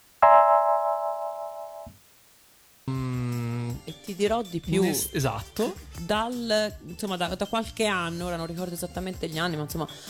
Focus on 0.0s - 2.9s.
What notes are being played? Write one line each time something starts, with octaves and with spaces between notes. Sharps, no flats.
D5 E5 G#5 A#5 C6 E6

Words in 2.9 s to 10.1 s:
ehm, E ti dirò di più. es- esatto. dal, insomma, da, da qualche anno, ora non ricordo esattamente gli anni, ma insomma,